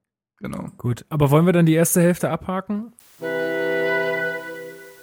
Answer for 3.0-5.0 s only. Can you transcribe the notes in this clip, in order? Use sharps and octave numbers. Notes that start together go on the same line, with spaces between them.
C3 E3 B4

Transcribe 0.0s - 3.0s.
Genau. Gut, aber wollen wir dann die erste Hälfte abhaken?